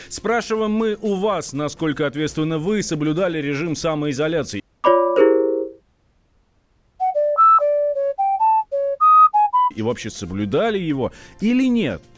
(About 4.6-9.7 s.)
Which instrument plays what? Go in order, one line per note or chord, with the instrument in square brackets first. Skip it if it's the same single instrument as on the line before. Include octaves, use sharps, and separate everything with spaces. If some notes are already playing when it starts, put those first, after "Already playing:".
[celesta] F4 C#5 D5 B5 D6
E4 G4 G#4 A#4 C5
[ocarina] F#5
D5
E6
D5
C#5
G5
A5
C#5
D#6
G#5
B5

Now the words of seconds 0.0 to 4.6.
Спрашиваем мы у вас, насколько ответственно вы соблюдали режим самоизоляции.